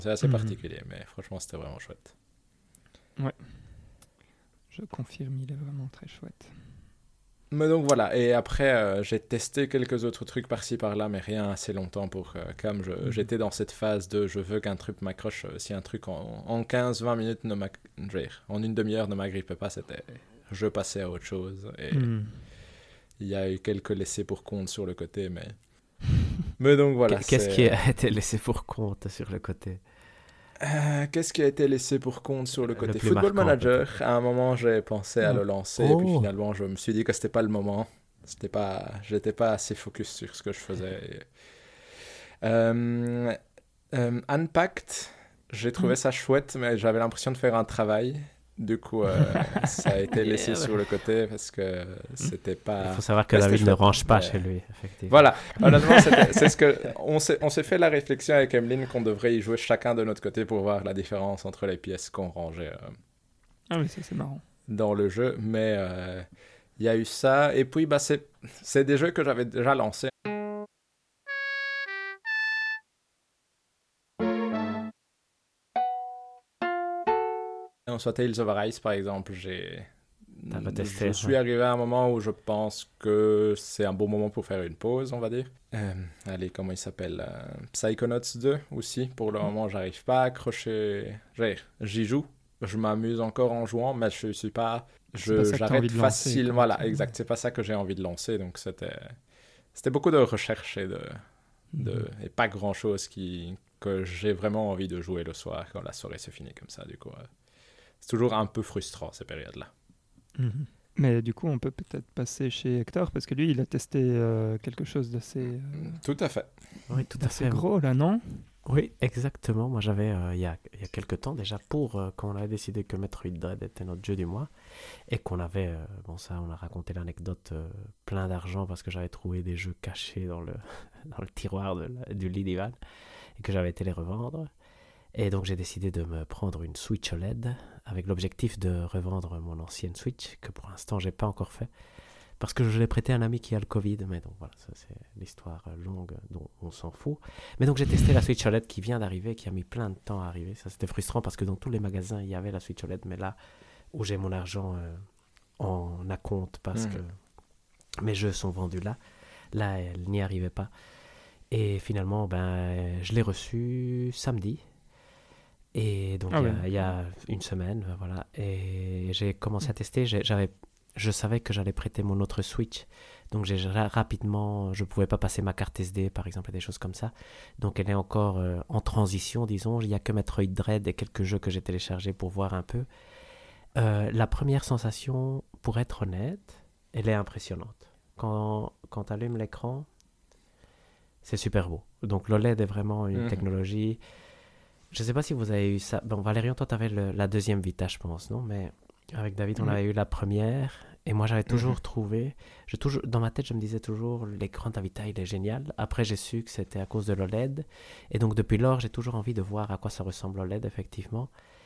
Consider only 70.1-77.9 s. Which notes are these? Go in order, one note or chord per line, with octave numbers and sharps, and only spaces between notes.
G#3
C#5
G4
A5
A3 F4 A#4 C#5
G#2 E5 A5
B4 F#5
F4
F#4 A4